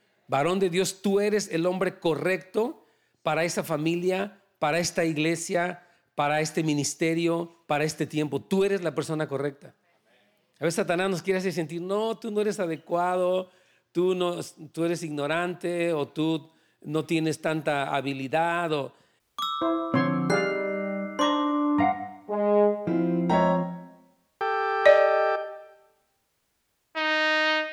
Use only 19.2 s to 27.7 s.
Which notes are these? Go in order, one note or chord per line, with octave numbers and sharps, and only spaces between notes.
D6 E6
E4 C5
D3 F3 C4 C#5 C6
G3 D#4 G#4 D5 F5 F#6 C7
D4 C5 A#5 C6 D6
G2 F5 F#5 A#5
G#3
F3 C4 E4 F4
G#3 C#5 E5 G5 A#5
G4 A4 G5
D5 D#5
D#4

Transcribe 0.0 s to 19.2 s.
Varón de Dios, tú eres el hombre correcto para esa familia, para esta iglesia, para este ministerio, para este tiempo. Tú eres la persona correcta. A veces Satanás nos quiere hacer sentir, no, tú no eres adecuado, tú, no, tú eres ignorante o tú no tienes tanta habilidad.